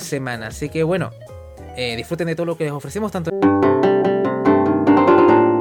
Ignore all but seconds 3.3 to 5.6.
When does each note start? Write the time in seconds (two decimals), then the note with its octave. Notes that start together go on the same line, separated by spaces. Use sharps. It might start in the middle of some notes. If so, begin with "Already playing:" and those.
Already playing: G3
3.42 G2
3.62 C3 A3
3.83 G3
4.05 G3
4.25 C3
4.45 G2 A3 C4
4.66 D#3
4.87 G2 A#3 D4
4.97 C4 D#4
5.07 G3 D4 F4
5.18 C4 D#4
5.28 A2 A#3 D4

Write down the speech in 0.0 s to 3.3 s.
a semana, así que bueno, eh, disfruten de todo lo que les ofrecemos, tanto